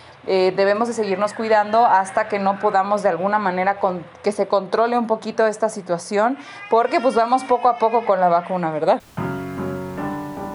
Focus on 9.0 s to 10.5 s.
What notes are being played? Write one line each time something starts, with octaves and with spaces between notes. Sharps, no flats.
F#2 C#3 F#3 C#4
F#2 C#3 F#3 C#4
D3 G3 D4 G4
D3 G3 D4 G4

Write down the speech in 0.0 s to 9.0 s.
Eh, debemos de seguirnos cuidando hasta que no podamos de alguna manera con, que se controle un poquito esta situación, porque pues vamos poco a poco con la vacuna, ¿verdad?